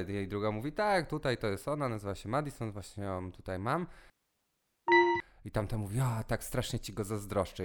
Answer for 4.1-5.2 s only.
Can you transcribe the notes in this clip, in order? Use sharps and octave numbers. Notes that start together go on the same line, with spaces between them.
F4 A#5 B6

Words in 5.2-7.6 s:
I tamta mówi, a tak strasznie ci go zazdroszczę.